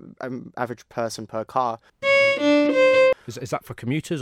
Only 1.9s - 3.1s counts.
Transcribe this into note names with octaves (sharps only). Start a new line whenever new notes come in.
C#5
D4
C5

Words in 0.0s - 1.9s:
um, average person per car.